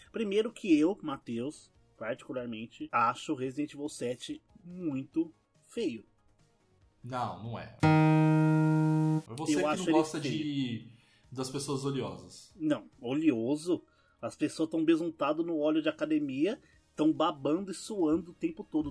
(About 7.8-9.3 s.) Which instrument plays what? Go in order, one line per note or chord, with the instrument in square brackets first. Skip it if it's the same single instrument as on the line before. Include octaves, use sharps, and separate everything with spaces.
[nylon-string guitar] D#3